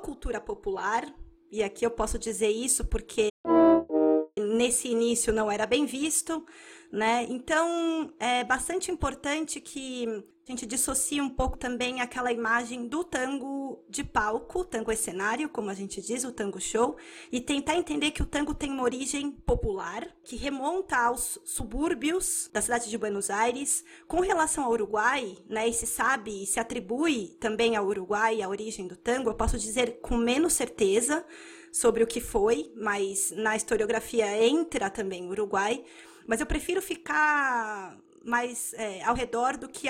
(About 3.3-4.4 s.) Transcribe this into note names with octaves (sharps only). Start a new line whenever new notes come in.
D#2 E4
D#4 G4 A#4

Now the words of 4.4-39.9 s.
nesse início não era bem visto, né? Então é bastante importante que a gente dissocie um pouco também aquela imagem do tango de palco, tango é cenário, como a gente diz, o tango show, e tentar entender que o tango tem uma origem popular, que remonta aos subúrbios da cidade de Buenos Aires. Com relação ao Uruguai, né, e se sabe e se atribui também ao Uruguai a origem do tango, eu posso dizer com menos certeza, sobre o que foi, mas na historiografia entra também o Uruguai. Mas eu prefiro ficar mais é, ao redor do que